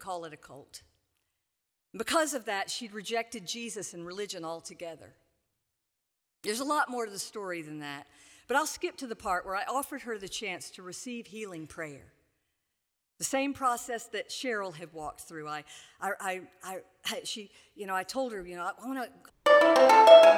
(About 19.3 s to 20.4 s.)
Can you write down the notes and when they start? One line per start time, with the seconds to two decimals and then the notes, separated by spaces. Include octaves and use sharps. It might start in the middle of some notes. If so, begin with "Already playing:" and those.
19.46 D5
19.61 E4
19.76 C4
19.89 A4
20.07 E5
20.23 G#3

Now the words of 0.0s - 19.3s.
call it a cult. Because of that, she'd rejected Jesus and religion altogether. There's a lot more to the story than that, but I'll skip to the part where I offered her the chance to receive healing prayer. The same process that Cheryl had walked through. I, I, I, I she, you know, I told her, you know, I want to,